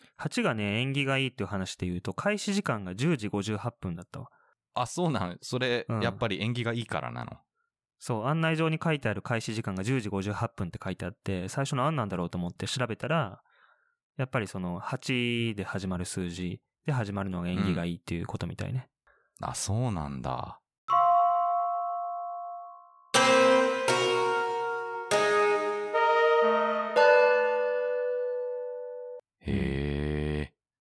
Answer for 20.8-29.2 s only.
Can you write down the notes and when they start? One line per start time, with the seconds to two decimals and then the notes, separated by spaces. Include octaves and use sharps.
20.88 F5 C6 C#6 E6
23.14 A#3 C4 B4 C5
23.88 F#4 A#4
25.11 G#3 D#4
25.94 A#4 D#5
26.42 A3
26.96 B4 D5 A5 F#6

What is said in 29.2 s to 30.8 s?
へ